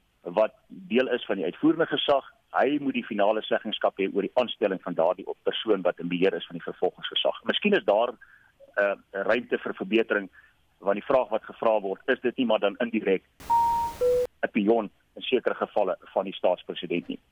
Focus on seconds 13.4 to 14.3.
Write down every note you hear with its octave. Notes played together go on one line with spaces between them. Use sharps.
A#5
B4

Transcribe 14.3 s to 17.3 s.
'n pion in sekere gevalle van die staatspresident nie.